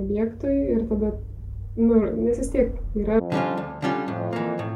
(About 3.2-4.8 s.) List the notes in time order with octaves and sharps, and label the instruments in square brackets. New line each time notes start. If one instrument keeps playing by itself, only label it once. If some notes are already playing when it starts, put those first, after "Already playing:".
Already playing: [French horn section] F2
[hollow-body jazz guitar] D3 G3 C#4 F4
D2
D3 G3 C#4 F4
[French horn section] F2 [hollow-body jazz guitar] A2
[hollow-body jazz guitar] E3 A#3
A2